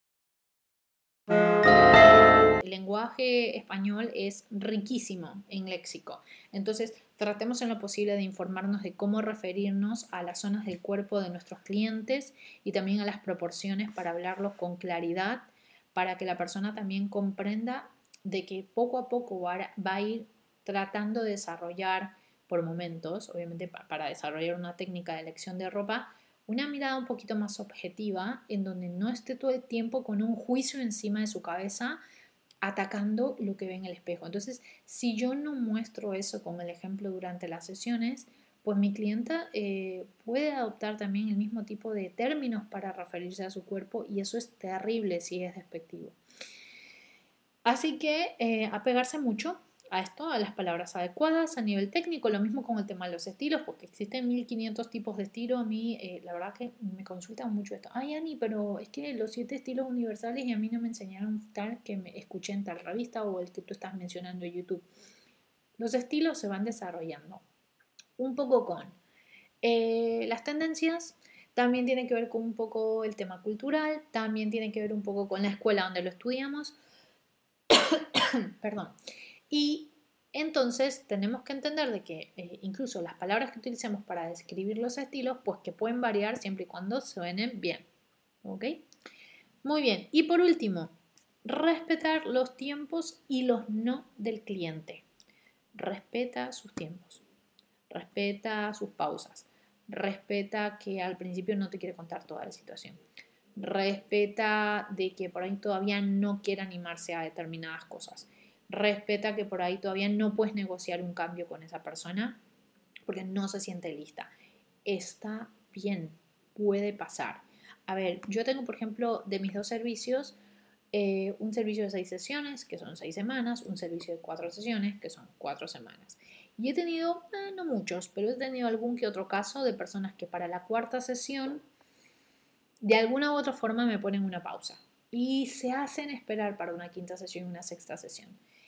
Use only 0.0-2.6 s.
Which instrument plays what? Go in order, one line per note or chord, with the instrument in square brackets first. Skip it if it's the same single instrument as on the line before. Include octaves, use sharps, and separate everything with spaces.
[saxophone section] F3 G#3
[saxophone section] D2 G#2 C4 [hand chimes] F5 D#6 A#6
[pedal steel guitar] A4 E6 [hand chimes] E5 C7